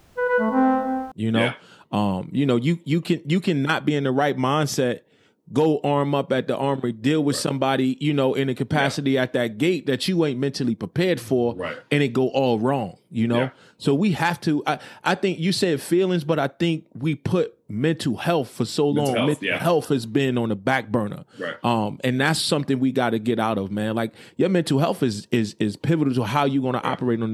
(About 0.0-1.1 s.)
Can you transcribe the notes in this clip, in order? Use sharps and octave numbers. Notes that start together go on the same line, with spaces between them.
B4
B4
A3
C4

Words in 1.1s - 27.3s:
You know, Yeah. um, you know, you you can you can not be in the right mindset. Go arm up at the armory, deal with somebody, you know, in a capacity at that gate that you ain't mentally prepared for, Right. and it go all wrong, you know. Yeah. So we have to. I, I think you said feelings, but I think we put mental health for so Mental long. health, mental yeah. health has been on the back burner, Right. um, and that's something we got to get out of, man. Like your mental health is is is pivotal to how you're going to operate on